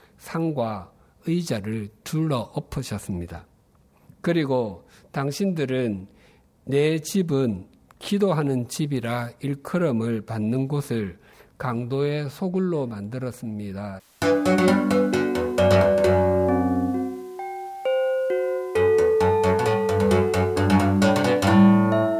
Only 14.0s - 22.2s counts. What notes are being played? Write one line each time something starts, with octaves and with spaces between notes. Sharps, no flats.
E3 D4
F#3
F#3
G3 B3
E3
D3 F#4
E2
F#2 D5
F#2
E2
E2
F#2 F#4
C4
F#4
G5
C5
F#4
F#2 A4
E2
F#2 A5
F#2
B2
A2 A4
G2
E2
F#2 F#4
F#2
G2 D4
F#2
G2
A2 D5
C3
B2
G2
A2 E4
E5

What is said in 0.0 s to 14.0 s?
상과 의자를 둘러 엎으셨습니다. 그리고 당신들은 내 집은 기도하는 집이라 일컬음을 받는 곳을 강도의 소굴로 만들었습니다.